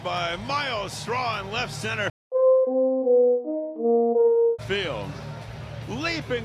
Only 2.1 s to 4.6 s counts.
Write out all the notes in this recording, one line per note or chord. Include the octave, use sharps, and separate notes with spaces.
C5
C4
B3
D#4
A#3
A#4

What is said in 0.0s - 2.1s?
by Myles Straw in left center